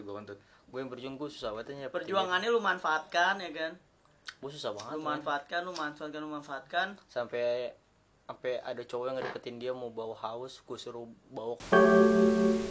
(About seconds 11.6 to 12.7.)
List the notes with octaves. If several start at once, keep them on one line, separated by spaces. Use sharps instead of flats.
F#3 A3 F#4 G4 C#5 G6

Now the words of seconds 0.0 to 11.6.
gue kontut. Gue yang berjuang gue susah banget ya perjuangannya lu manfaatkan ya kan? Gue susah banget lu man. manfaatkan lu manfaatkan lu manfaatkan. Sampai sampai ada cowok yang ngedeketin dia mau bawa haus Gue suruh bawa